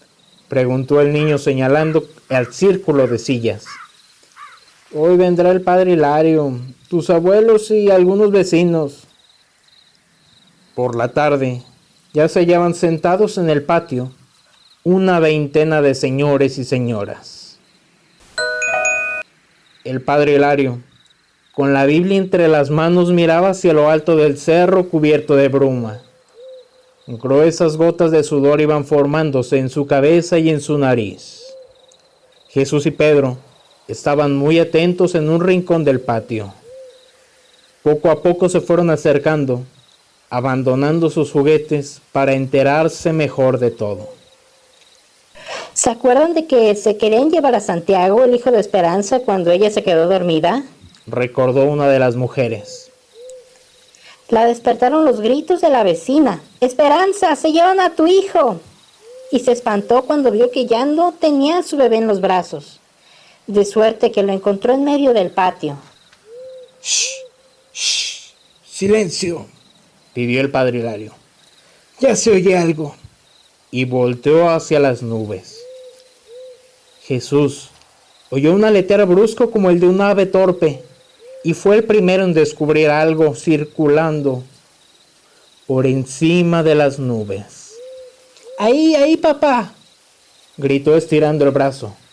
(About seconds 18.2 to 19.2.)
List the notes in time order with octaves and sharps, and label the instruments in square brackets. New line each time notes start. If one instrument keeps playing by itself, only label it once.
[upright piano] B4 D#5 [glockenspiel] F#6
[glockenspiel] D#7
[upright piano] E5
D#5 F#5
[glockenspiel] D#7